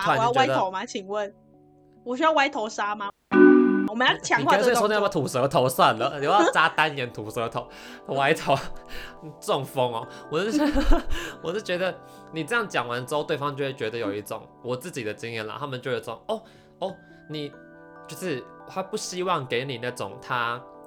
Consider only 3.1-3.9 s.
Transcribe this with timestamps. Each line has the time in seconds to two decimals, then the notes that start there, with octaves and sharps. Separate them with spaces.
3.32 G3 B3 D4 F#4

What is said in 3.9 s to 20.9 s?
我们要强化这个动作。你干脆说你要不要吐舌头算了，你要扎单眼吐舌头，歪头中风哦。我是我是觉得你这样讲完之后，对方就会觉得有一种我自己的经验啦，他们就会说哦哦。你就是他不希望给你那种他